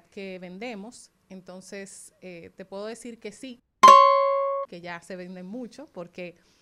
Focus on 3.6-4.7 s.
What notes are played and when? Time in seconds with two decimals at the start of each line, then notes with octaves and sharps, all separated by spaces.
3.83 C#5 C6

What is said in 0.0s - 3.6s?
que vendemos. Entonces, eh, te puedo decir que sí,